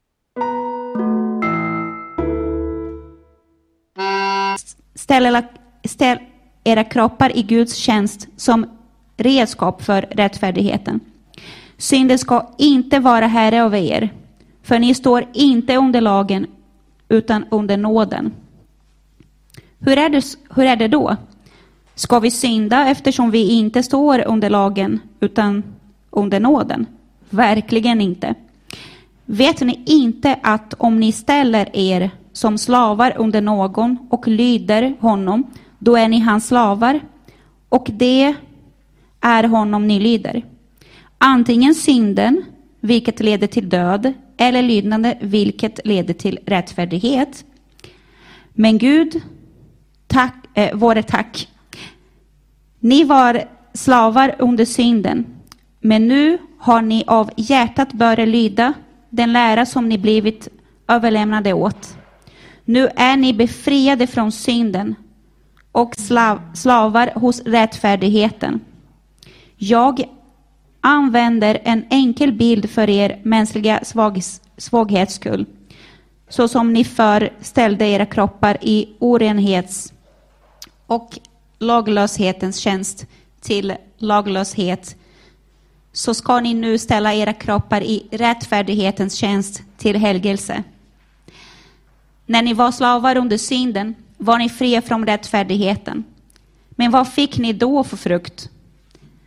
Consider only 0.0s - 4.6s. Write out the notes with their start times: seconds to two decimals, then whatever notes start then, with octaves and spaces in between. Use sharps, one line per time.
0.36 B3 A#5
0.95 A3 F#4
1.42 A1 E6 C7
2.18 D2 E4 A4 B4
3.98 G3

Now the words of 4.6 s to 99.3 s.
ställ, ställ era kroppar i Guds tjänst som redskap för rättfärdigheten. Synden ska inte vara herre över er, för ni står inte under lagen utan under nåden. Hur är det, hur är det då? Ska vi synda eftersom vi inte står under lagen utan under nåden? Verkligen inte. Vet ni inte att om ni ställer er som slavar under någon och lyder honom, då är ni hans slavar, och det är honom ni lyder. Antingen synden, vilket leder till död, eller lydnande, vilket leder till rättfärdighet. Men Gud, tack, eh, vare tack. Ni var slavar under synden, men nu har ni av hjärtat börjat lyda den lära som ni blivit överlämnade åt. Nu är ni befriade från synden och slav, slavar hos rättfärdigheten. Jag använder en enkel bild för er mänskliga svag, svaghets skull, så som ni förr ställde era kroppar i orenhets och laglöshetens tjänst till laglöshet så ska ni nu ställa era kroppar i rättfärdighetens tjänst till helgelse. När ni var slavar under synden var ni fria från rättfärdigheten. Men vad fick ni då för frukt?